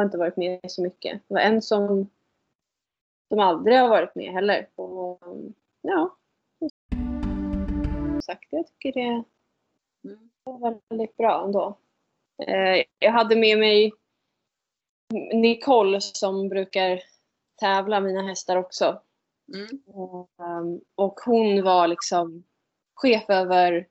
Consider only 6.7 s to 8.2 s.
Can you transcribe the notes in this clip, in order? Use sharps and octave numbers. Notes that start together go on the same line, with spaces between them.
B3 D4
G3 D4
G3 D4
F#3
D3 E4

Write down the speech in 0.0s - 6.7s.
inte varit med så mycket. Det var en som, som aldrig har varit med heller. Och, ja, som